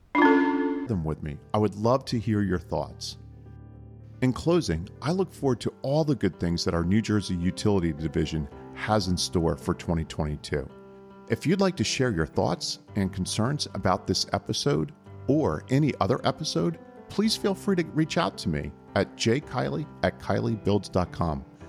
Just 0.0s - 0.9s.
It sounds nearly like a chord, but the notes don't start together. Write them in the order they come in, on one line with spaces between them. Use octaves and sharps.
D4 F4 C#4 A4